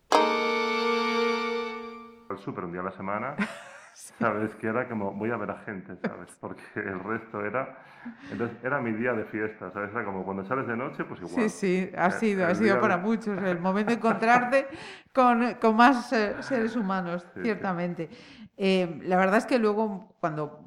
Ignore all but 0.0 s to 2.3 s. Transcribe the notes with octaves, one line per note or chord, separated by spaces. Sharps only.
G#3 A#3 D#4 A4 A#4 F#5 D6